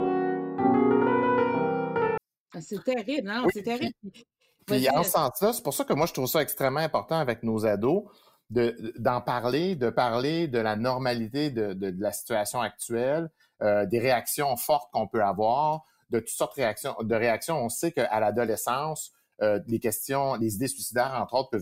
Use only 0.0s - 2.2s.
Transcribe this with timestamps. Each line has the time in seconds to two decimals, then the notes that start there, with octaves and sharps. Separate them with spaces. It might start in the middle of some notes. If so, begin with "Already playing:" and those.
Already playing: E3 G3 A#3 C#4 F#4
0.58 B2 F#3 A#3 C#4 G4
0.74 G#4
0.91 A#4
1.02 A#4
1.06 B4
1.23 B4
1.38 A#4
1.54 E3 G3 C4
1.96 A#4
2.02 A4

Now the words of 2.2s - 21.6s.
Ah, c'est terrible, non? C'est terrible. Puis en ce sens-là, c'est pour ça que moi je trouve ça extrêmement important avec nos ados de d'en parler, de parler de la normalité de, de, la situation actuelle, euh, des réactions fortes qu'on peut avoir, de toutes sortes de réactions. De réactions, on sait qu'à l'adolescence, euh, les questions, les idées suicidaires entre autres peuvent